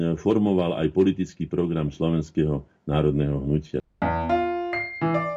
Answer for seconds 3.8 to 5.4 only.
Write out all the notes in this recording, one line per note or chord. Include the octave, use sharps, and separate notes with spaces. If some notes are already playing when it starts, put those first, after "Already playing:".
E2
F4
C7
E3
D5